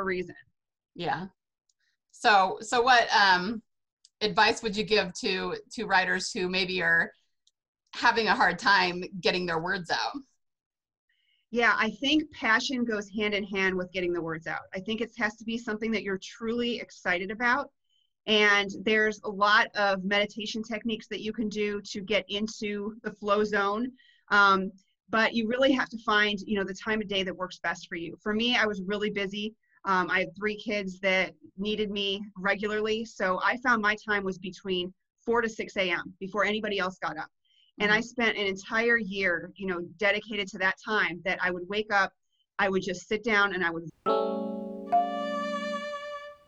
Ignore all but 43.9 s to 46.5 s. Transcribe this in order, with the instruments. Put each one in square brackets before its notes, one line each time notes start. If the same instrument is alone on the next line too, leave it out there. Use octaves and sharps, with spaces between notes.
[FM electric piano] G3 A3 C#4 [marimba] E6
[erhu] D5 [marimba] F5